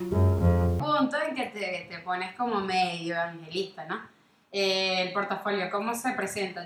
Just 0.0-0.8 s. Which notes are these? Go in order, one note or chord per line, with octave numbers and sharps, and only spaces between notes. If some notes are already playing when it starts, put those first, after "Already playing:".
Already playing: F#3 F4
F#2 G#3
F2 F3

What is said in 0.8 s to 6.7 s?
punto en que te, te pones como medio evangelista, ¿no? Eh, el portafolio, ¿cómo se presenta?